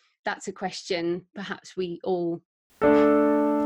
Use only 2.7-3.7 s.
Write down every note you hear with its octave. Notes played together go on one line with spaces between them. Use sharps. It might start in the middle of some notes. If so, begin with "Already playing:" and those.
A3 D4 A4